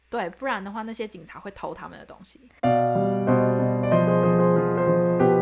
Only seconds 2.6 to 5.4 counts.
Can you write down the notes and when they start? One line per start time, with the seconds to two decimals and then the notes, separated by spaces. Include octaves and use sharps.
2.63 B2 D5 F5
2.95 G3
3.27 B2 C5 D#5
3.59 B2
3.83 D5
3.91 F3 C5 D#5
4.07 G#4 C5
4.23 F3 G#4 C5
4.39 G#4 C5
4.56 F3
4.77 G#4 C5
4.87 F3
5.20 B2 G4 B4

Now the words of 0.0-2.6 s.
对，不然的话，那些警察会偷他们的东西。